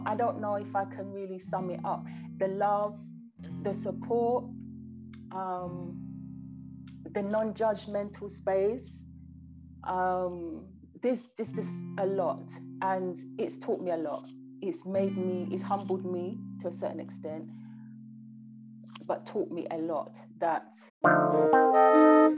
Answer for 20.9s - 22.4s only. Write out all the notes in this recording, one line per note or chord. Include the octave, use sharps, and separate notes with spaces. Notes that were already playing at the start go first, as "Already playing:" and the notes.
D3 F3 A3 D#4
D#4 A#4
C4
A4 D#5 G5
D#4